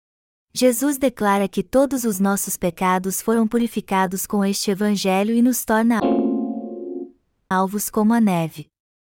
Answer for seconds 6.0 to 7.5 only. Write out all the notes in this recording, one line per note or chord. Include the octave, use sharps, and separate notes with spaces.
A3 A#3 C4 C#4 F4 F#4